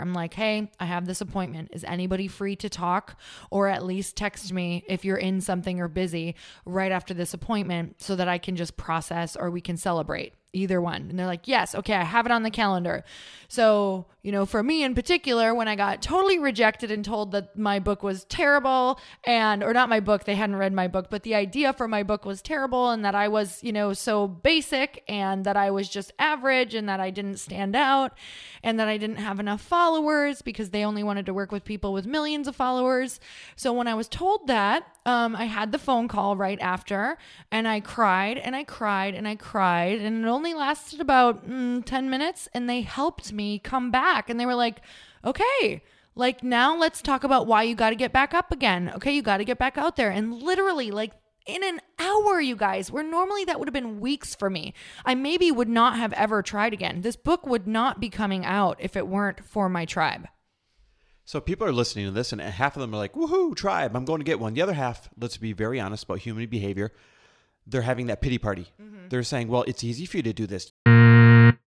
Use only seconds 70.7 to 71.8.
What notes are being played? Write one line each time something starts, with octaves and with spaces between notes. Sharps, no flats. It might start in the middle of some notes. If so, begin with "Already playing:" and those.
A#2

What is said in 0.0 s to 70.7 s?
I'm like, hey, I have this appointment. Is anybody free to talk, or at least text me if you're in something or busy right after this appointment so that I can just process or we can celebrate either one. And they're like, yes, okay, I have it on the calendar. So, you know, for me in particular, when I got totally rejected and told that my book was terrible and, or not my book, they hadn't read my book, but the idea for my book was terrible and that I was, you know, so basic and that I was just average and that I didn't stand out and that I didn't have enough followers because they only wanted to work with people with millions of followers. So when I was told that, um, I had the phone call right after and I cried and I cried and I cried. And it only lasted about mm, 10 minutes. And they helped me come back. And they were like, okay, like now let's talk about why you got to get back up again. Okay, you got to get back out there. And literally, like, in an hour, you guys, where normally that would have been weeks for me. I maybe would not have ever tried again. This book would not be coming out if it weren't for my tribe. So people are listening to this, and half of them are like, "Woohoo, tribe! I'm going to get one." The other half, let's be very honest about human behavior. They're having that pity party. Mm-hmm. They're saying, "Well, it's easy for you to do this.